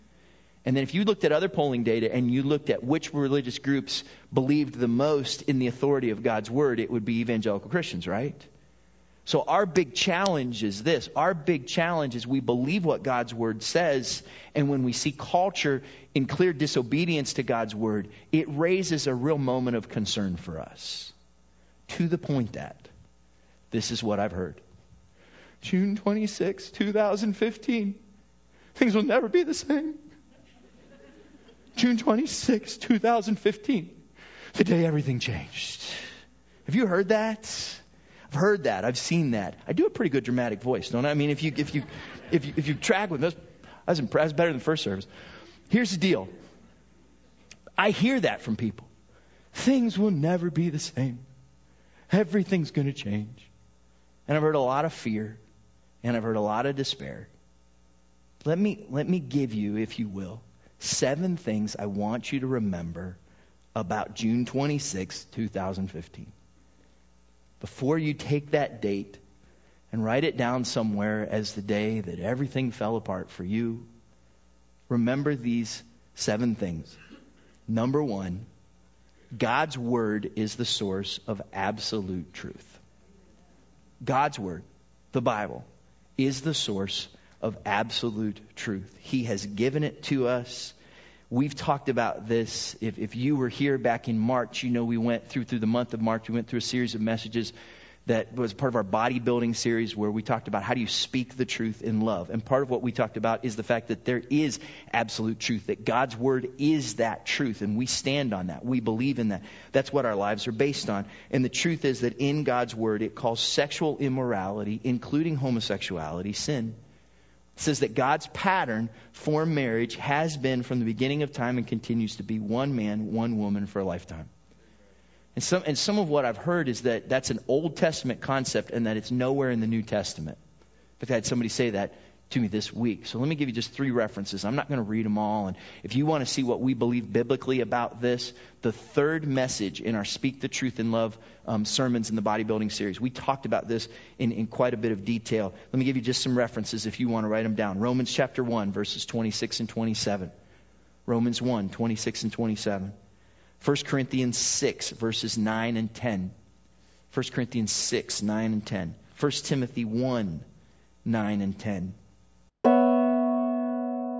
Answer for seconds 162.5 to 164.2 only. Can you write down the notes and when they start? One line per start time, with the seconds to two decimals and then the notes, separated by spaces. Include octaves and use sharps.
162.64 B3 C#5 E5